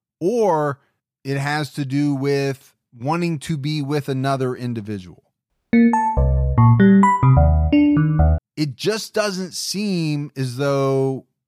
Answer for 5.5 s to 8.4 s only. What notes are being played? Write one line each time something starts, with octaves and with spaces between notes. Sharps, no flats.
A#3
A5
C2
A#2
G3
B5
C3
D#2
D4
D#3
D#2